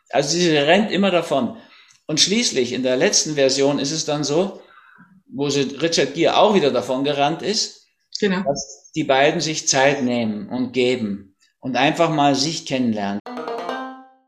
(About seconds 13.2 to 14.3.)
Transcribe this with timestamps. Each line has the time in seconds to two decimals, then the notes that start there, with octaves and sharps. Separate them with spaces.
13.26 B3
13.37 D#3
13.48 A#3
13.58 F3
13.69 C4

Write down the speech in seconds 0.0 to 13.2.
Also sie rennt immer davon. Und schließlich, in der letzten Version ist es dann so, wo sie Richard Gere auch wieder davon gerannt ist, Genau. dass die beiden sich Zeit nehmen und geben und einfach mal sich kennenlernen.